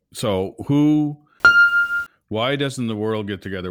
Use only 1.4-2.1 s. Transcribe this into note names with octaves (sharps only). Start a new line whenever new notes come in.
F6